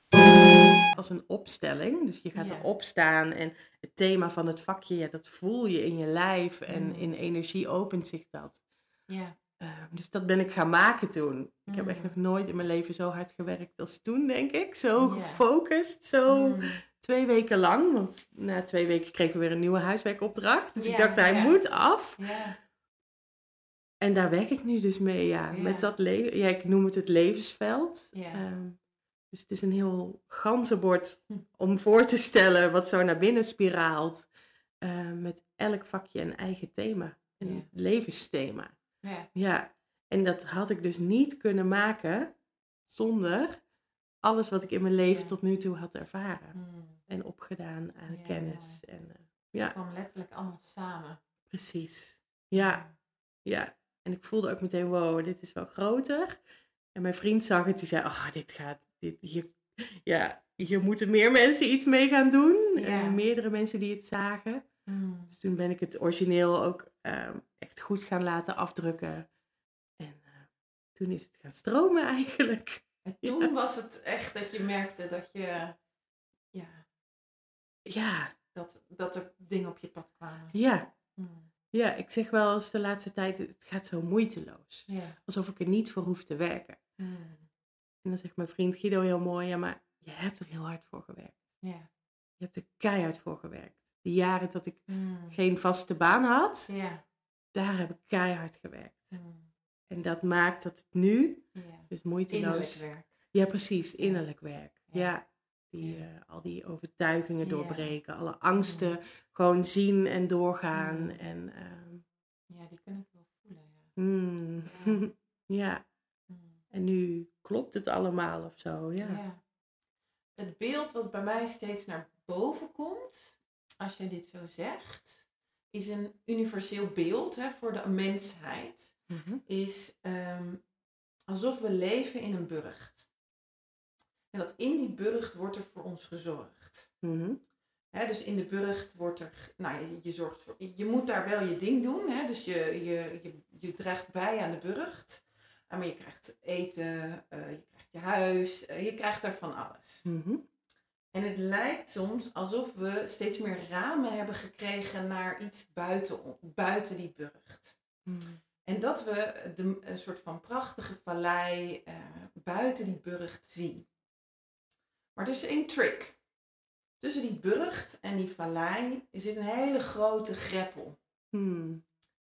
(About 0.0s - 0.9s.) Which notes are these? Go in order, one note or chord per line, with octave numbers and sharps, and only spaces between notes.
F3 G3 G#3 G#5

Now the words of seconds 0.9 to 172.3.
Als een opstelling. Dus je gaat Ja. erop staan. En het thema van het vakje, ja, dat voel je in je lijf. En Mm. in energie opent zich dat. ja. Uh, dus dat ben ik gaan maken toen. Ik heb Mm. echt nog nooit in mijn leven zo hard gewerkt als toen, denk ik. Zo gefocust, zo Mm. Twee weken lang. Want na twee weken kregen we weer een nieuwe huiswerkopdracht. Dus ik dacht, hij moet af. Ja. En daar werk ik nu dus mee, ja. Met dat leven. Ja, ik noem het het levensveld. Ja. Ehm, dus het is een heel ganzenbord om voor te stellen wat zo naar binnen spiraalt. Eh, met elk vakje een eigen thema. Een levensthema. Ja. Ja, en dat had ik dus niet kunnen maken zonder alles wat ik in mijn leven Ja. tot nu toe had ervaren Mm. en opgedaan aan Ja, kennis. En, uh, Het ja, kwam letterlijk allemaal samen. precies. Ja, ja. En ik voelde ook meteen, wow, dit is wel groter. En mijn vriend zag het, die zei, oh, dit gaat, dit, hier, ja, hier moeten meer mensen iets mee gaan doen. Ja. En meerdere mensen die het zagen. Mm. Dus toen ben ik het origineel ook ehm, echt goed gaan laten afdrukken. En eh, toen is het gaan stromen eigenlijk. En toen was het echt dat je merkte dat je, ja, Ja, dat, dat er dingen op je pad kwamen. ja, Mm. ja. Ik zeg wel eens de laatste tijd, het gaat zo moeiteloos. Ja. Alsof ik er niet voor hoef te werken. Mm. En dan zegt mijn vriend Guido heel mooi, ja, maar je hebt er heel hard voor gewerkt. Ja. Je hebt er keihard voor gewerkt. De jaren dat ik Mm. geen vaste baan had, Ja. daar heb ik keihard gewerkt. En dat maakt dat het nu, Ja. dus Innerlijk moeiteloos... werk. Ja, precies. Innerlijk werk. Ja. Ja. Die, eh, al die overtuigingen doorbreken. Alle angsten gewoon zien en doorgaan. En ehm, Ja, die kun ik wel voelen. Ja. mm, Ja. Mm. En nu klopt het allemaal of zo. Ja. Ja. Het beeld wat bij mij steeds naar boven komt, als jij dit zo zegt, is een universeel beeld hè, voor de mensheid. Mhm. Is ehm, alsof we leven in een burcht. En dat in die burcht wordt er voor ons gezorgd. Mhm. Dus in de burcht wordt er, nou je, je zorgt voor, je moet daar wel je ding doen. Hè, dus je, je, je, je draagt bij aan de burcht. Ah, Maar je krijgt eten, eh, je krijgt je huis, eh, je krijgt daar van alles. Mhm. En het lijkt soms alsof we steeds meer ramen hebben gekregen naar iets buiten, buiten die burcht. Mhm. En dat we de, een soort van prachtige vallei eh, buiten die burcht zien. Maar er is één trick. Tussen die burcht en die vallei zit een hele grote greppel. Hmm.